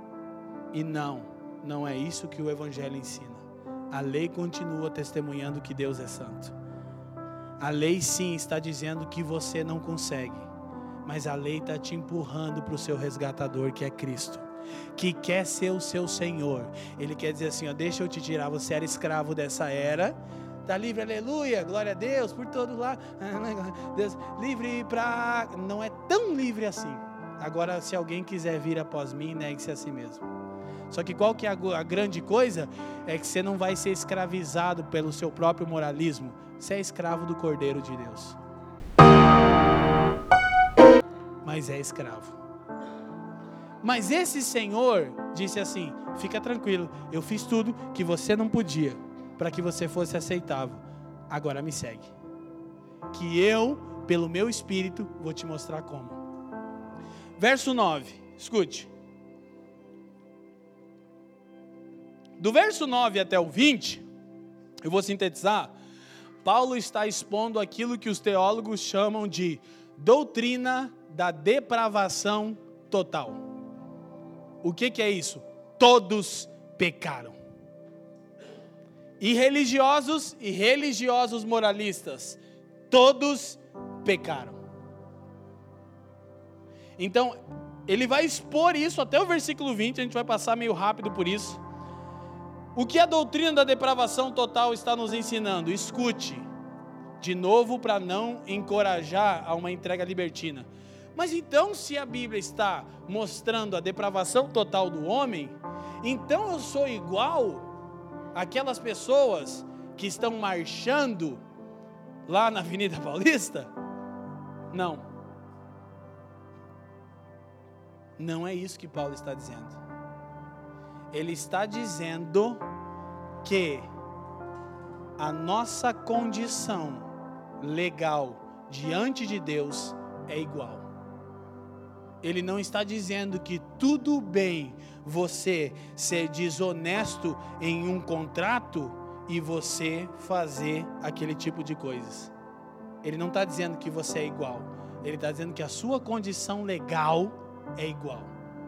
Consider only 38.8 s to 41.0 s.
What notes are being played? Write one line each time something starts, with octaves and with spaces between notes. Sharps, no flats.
A#1 D#2 A#3 G4 D#6
F#5
B3 C4 D#4 E4 A#4 C5